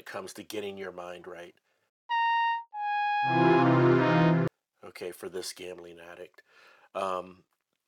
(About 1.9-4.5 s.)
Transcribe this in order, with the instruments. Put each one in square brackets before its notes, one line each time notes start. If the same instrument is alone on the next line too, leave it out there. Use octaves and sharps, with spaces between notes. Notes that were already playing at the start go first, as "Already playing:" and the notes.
[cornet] A#5
G#5
[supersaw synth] C3 E3 F4
[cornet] D#4
D#4